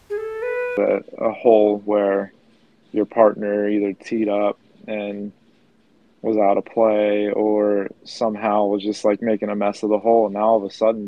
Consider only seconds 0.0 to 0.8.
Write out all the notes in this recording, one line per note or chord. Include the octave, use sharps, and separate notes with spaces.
G#4
A4
B4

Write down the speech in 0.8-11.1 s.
a, a hole where your partner either teed up and was out of play or somehow was just like making a mess of the hole. And now all of a sudden